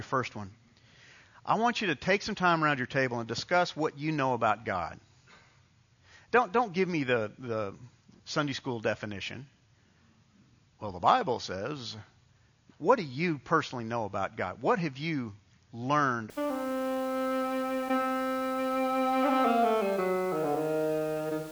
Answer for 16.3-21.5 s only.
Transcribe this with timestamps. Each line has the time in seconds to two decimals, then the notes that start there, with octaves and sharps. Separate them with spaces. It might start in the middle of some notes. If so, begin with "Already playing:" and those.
16.37 D4
16.50 C4
17.90 C4
19.24 D4
19.29 C4
19.46 A#3
19.64 A3
19.82 G3
19.98 F#3
20.33 D#3
20.44 D3
20.55 D#3
21.31 D#3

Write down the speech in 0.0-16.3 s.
first one. I want you to take some time around your table and discuss what you know about God. Don't, don't give me the, the Sunday school definition. Well, the Bible says, what do you personally know about God? What have you learned